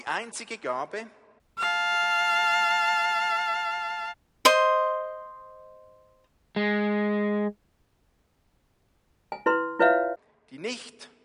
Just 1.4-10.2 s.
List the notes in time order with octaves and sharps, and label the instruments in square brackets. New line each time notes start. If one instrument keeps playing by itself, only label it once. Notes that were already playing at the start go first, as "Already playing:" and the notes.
[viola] F5 A5
[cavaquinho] C5 D#5 C6
[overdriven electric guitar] G#3
[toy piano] G#5
E4 B4 C6
E4 F4 B4 C#5 E5 F5